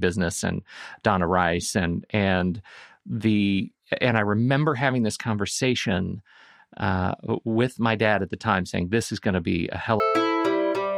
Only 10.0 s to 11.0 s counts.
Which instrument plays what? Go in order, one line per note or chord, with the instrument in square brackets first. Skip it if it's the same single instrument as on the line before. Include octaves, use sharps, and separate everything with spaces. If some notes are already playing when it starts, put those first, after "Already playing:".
Already playing: [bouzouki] A4 [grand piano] C5 E5
[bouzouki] E4
G3
G3